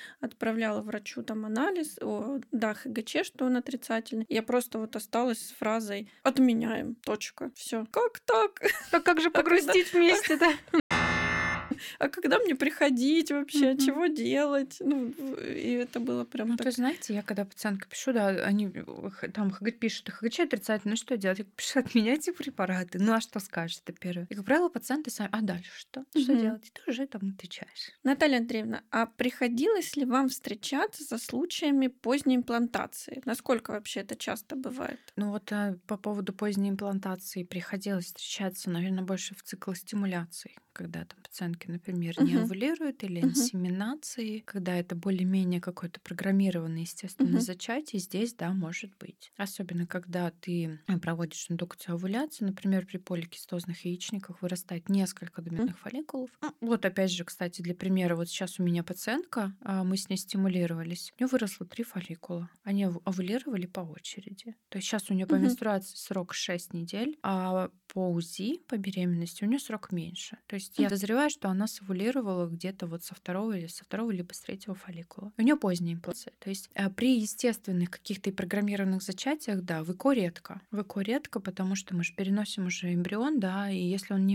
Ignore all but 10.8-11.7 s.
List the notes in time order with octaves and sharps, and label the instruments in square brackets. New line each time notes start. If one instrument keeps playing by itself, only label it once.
[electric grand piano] A#1 E2 [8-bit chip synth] A6 C7